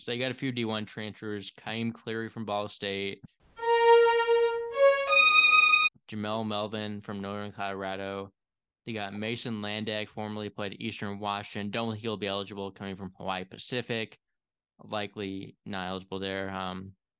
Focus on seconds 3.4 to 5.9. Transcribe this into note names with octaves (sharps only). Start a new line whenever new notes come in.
A#4
C#5
D#6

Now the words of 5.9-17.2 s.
Jamel Melvin from Northern Colorado. They got Mason Landak, formerly played Eastern Washington. Don't think he'll be eligible coming from Hawaii Pacific. Likely not eligible there. Um,